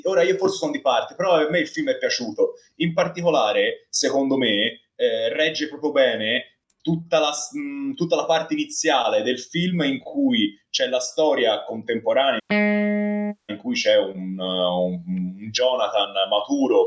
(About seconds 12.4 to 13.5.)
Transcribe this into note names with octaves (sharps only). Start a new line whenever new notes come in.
G#3